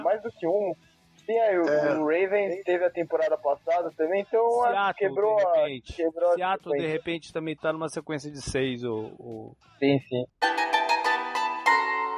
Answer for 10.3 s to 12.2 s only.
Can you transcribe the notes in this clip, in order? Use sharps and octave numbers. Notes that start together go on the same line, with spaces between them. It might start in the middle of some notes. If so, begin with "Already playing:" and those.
B3 E4 G4 G5 A5
G#5 A#5
G5 A5
G#5 A#5
B3 E4 G4 A5 B5
A5 B5
C#4 F#4 A4 A#5 C6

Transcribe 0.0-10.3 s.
mais do que um. Sim, aí o, é. o Ravens teve a temporada passada também, então Seattle, quebrou, de repente. quebrou Seattle, de repente, também tá numa sequência de seis ou, ou, sim, sim.